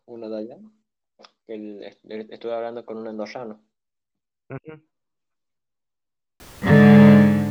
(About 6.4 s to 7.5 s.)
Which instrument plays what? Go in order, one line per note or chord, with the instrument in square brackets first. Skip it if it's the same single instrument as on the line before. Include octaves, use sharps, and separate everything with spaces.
[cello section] G#2 D3 G#3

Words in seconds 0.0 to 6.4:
uno de allá, estuve hablando con un andorrano. Ujú.